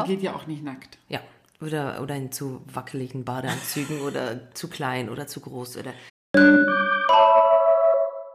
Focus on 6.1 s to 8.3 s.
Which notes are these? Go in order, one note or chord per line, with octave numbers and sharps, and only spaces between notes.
G3 D4 C#5 F#6
D6 G6
C#5 E5 A5 B5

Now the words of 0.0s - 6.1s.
man geht ja auch nicht nackt. Ja. Oder, oder in zu wackeligen Badeanzügen oder zu klein oder zu groß oder